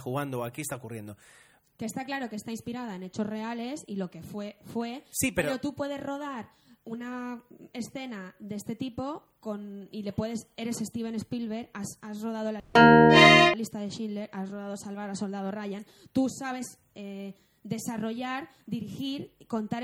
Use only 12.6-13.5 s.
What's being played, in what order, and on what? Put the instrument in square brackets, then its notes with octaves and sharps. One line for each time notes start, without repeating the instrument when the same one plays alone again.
[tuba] D#2 [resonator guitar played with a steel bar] A#3
[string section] F4 D#5